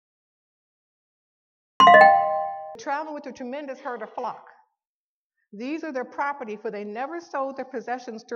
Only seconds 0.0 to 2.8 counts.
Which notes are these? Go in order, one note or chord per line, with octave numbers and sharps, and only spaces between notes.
C6
F5
D#5
G5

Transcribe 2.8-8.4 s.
traveled with a tremendous herd of flock. These are their property, for they never sold their possessions